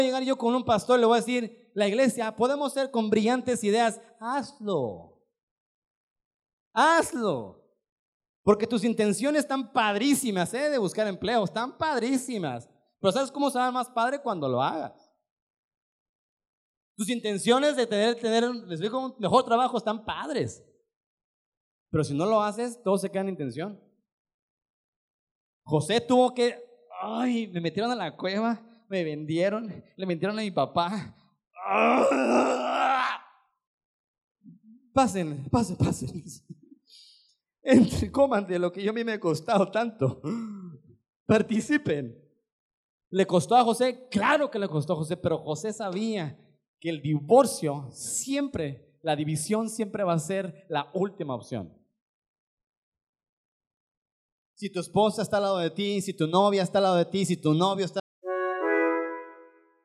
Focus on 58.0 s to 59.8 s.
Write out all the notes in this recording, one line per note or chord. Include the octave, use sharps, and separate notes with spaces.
F#4 C#5
E4 G#4 B4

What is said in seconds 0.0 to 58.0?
a llegar yo con un pastor y le voy a decir, la iglesia, podemos ser con brillantes ideas? Hazlo. Hazlo. Porque tus intenciones están padrísimas, ¿eh? De buscar empleo, están padrísimas. Pero ¿sabes cómo va más padre cuando lo hagas? Tus intenciones de tener, tener les digo, un mejor trabajo están padres. Pero si no lo haces, todo se queda en intención. José tuvo que, ay, me metieron a la cueva, me vendieron, le mentieron a mi papá. Pasen, pasen, pasen. Entre, coman de lo que yo a mí me ha costado tanto. Participen. ¿Le costó a José? Claro que le costó a José, pero José sabía que el divorcio siempre, la división siempre va a ser la última opción. Si tu esposa está al lado de ti, si tu novia está al lado de ti, si tu novio está